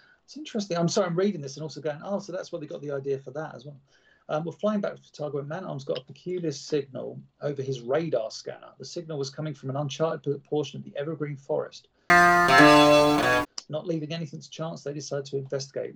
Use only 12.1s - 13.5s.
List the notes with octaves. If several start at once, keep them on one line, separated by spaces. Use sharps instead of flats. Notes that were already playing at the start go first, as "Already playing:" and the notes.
Already playing: F3
C3
D3
A2
B2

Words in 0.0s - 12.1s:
It's interesting. I'm sorry, I'm reading this and also going, oh, so that's where they got the idea for that as well. Um, we're flying back to Targa when Man at Arms got a peculiar signal over his radar scanner. The signal was coming from an uncharted portion of the Evergreen Forest.